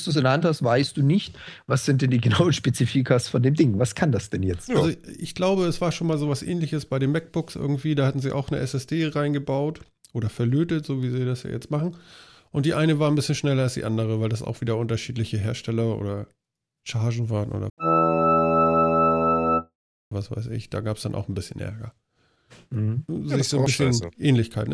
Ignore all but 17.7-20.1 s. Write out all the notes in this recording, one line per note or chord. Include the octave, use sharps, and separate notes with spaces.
E2 E6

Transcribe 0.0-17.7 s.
du es in der Hand hast, weißt du nicht, was sind denn die genauen Spezifikas von dem Ding. Was kann das denn jetzt? Also ich glaube, es war schon mal so was ähnliches bei den MacBooks irgendwie. Da hatten sie auch eine SSD reingebaut oder verlötet, so wie sie das ja jetzt machen. Und die eine war ein bisschen schneller als die andere, weil das auch wieder unterschiedliche Hersteller oder Chargen waren oder